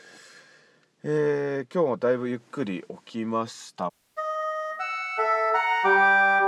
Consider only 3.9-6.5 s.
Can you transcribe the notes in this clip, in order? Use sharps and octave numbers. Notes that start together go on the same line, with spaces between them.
D#5
F#5 E6
A4 E5
F#5 A#5
G3 G4 D6